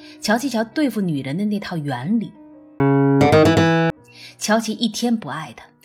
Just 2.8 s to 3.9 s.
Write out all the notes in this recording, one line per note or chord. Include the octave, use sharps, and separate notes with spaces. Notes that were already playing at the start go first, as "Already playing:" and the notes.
Already playing: C#3
D3
D#3
E3
E3